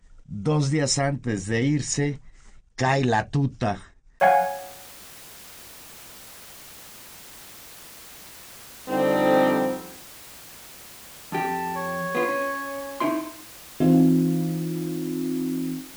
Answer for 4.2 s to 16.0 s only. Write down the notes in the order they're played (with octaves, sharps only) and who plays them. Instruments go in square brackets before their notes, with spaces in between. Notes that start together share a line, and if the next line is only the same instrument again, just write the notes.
[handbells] C#5 F5 F#5 G#5 G#6
[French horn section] F2 D3 G3 C4 D#4
[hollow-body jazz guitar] F2 G4 [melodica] A5
[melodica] C#5
[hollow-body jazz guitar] B3 F4
C#4
D#4 E4 C6
[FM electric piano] E3 C4 D#4 F4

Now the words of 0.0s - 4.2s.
dos días antes de irse, cae la tuta,